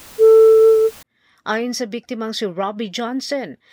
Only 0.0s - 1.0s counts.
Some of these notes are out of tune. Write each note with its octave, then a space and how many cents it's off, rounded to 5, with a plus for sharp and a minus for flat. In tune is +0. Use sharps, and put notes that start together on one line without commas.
A4 +15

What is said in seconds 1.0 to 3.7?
Ayon sa biktimang si Robbie Johnson,